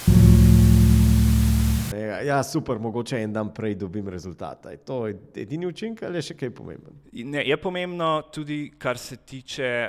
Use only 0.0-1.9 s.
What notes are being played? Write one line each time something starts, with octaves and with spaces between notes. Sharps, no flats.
C#2 A2 F3 F#3